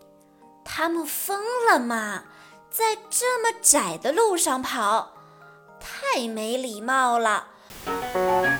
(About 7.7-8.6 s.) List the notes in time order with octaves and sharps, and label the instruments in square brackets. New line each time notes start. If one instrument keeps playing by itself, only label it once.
[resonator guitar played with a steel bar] F#3 C#4 A#4
B3
[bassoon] F#3
[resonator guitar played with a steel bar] A#2 F#5 [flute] A5
[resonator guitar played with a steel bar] C3 A#3 C#4 [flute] G#6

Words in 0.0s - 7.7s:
他们疯了吗？在这么窄的路上跑，太没礼貌了！